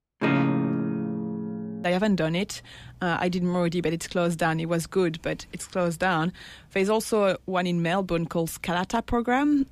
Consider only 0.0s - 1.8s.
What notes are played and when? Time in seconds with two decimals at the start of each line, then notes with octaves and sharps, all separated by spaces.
0.21 A2 C#3 F3 A#3 D#4